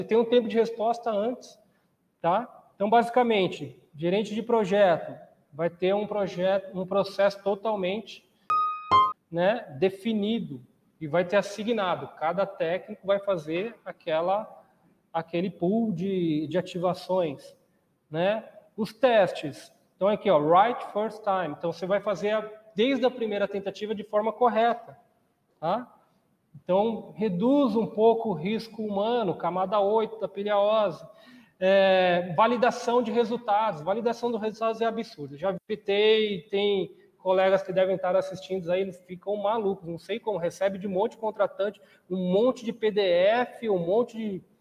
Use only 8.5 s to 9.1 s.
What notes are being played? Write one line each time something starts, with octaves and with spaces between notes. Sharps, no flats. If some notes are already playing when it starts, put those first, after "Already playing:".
Already playing: D#6
C6